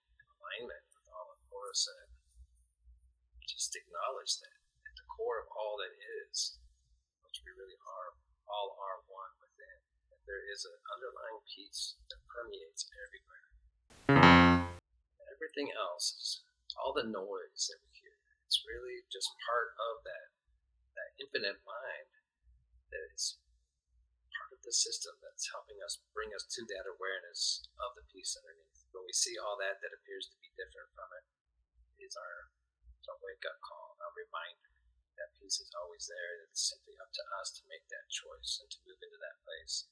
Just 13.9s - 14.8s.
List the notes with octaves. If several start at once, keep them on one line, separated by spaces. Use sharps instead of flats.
C#3
E2
F2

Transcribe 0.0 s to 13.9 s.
alignment with all that Laura said, just acknowledge that at the core of all that is, which we really are, all are one within, that there is an underlying peace that permeates everywhere.